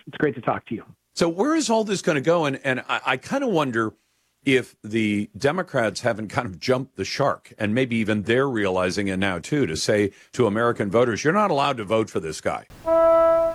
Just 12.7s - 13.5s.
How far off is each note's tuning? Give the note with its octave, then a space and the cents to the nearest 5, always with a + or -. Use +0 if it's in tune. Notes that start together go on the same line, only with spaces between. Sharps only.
E4 +0